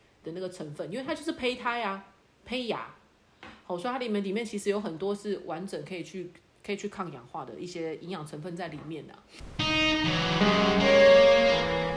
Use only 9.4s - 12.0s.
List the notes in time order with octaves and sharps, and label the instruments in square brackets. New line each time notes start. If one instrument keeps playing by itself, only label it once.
[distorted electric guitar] D#4
E3 F#3
[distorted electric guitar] F#2 [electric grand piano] G#3 [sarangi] G4
[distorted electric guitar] A#3 [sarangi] C#5
[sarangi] E3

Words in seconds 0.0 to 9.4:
的那个成分，因为它就是胚胎啊、胚芽，好，所以它里面里面其实有很多是完整可以去可以去抗氧化的一些营养成分在里面的、